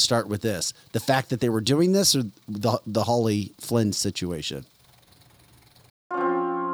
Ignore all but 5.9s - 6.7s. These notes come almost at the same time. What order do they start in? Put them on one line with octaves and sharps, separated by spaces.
F4 C#4 F3 C4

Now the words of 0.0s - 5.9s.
start with this? The fact that they were doing this, or the the Hawley Flynn situation?